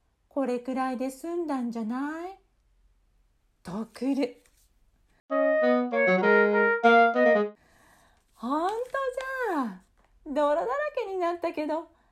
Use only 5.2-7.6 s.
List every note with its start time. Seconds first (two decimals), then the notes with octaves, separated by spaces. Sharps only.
5.31 C#4 D#5
5.62 B3
5.92 A#3 C#5
6.07 F#3
6.18 F#3
6.22 G#3 A#4
6.53 A#4
6.84 A#3 F5
7.15 B3 D#5
7.25 A#3
7.35 G#3